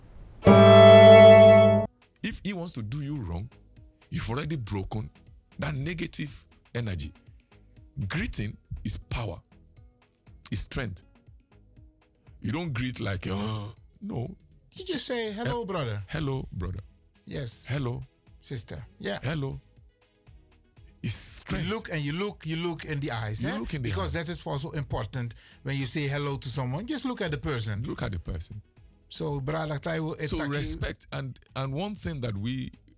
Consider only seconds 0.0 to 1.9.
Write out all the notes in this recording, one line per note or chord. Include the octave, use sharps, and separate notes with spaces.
G#2 G3 G#3 A4 E5 C#6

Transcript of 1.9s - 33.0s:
if he wants to do you wrong, you've already broken that negative energy. Greeting is power, is strength. You don't greet like, oh, no. You just say hello, Eh, brother. Hello, brother. Yes. Hello. Sister. Yeah. Hello. It's strength. You look and you look, you look in the eyes. You eh? look in the because that is also important when you say hello to someone. Just look at the person. Look at the person. So, brother, Taiwo, So etaki- respect and and one thing that we,